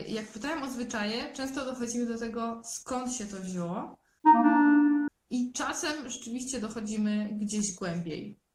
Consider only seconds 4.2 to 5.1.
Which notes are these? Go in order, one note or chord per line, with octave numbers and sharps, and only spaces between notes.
D#4
A#3
D4